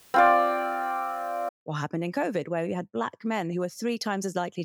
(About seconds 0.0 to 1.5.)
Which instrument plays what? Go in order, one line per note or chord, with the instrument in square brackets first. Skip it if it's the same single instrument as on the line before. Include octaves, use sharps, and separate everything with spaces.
[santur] C4 F4 D5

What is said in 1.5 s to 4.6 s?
what happened in covid where we had black men who were three times as likely